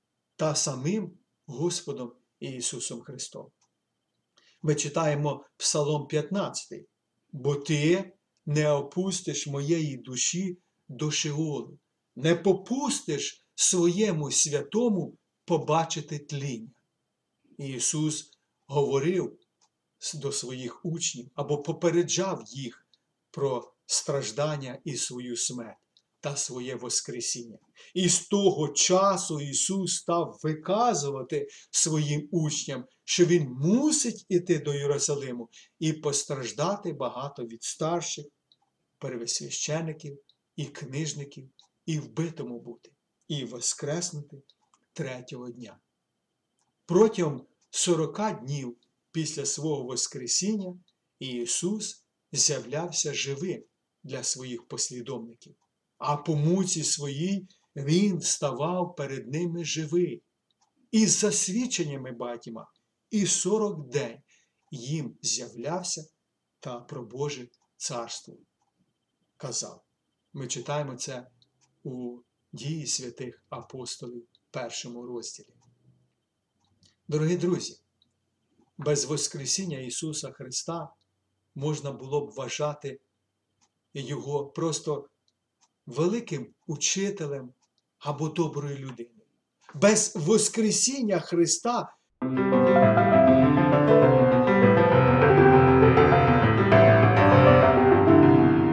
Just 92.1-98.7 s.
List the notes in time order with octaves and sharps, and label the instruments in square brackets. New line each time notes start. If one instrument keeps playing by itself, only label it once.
[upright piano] C3
G3
[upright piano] B2 [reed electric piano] C5
[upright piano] G3
[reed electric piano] F5
[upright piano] A2 [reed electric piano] E5
[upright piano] G3 [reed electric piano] F5
[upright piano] F2 [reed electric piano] E5
[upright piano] C3
D3
F3
[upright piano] D3 [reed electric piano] D5
[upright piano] A3 [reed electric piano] B4
[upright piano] C2 [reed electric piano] C5
[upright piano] B2
B2
G3
[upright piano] A2 [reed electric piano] B4
[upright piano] F3
F1
E2
[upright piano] G1 [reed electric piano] A4
[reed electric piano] G4
[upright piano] F2 [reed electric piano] F4
[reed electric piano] G4
[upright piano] F1
F2
[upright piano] E1 [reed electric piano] A4
[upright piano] D2 [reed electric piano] A4
[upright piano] F1 [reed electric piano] F5
[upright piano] E2
A2
G3
[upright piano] A1 [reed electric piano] E5
[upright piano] A2
A1
[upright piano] G2 [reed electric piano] D5
[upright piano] F1 [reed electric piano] C5
[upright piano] E2 [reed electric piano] D5
[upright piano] C2 [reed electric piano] E5
[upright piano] B2 [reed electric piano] G4
[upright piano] G2 [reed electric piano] F4
[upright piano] D3 [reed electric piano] E4
[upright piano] C2
B2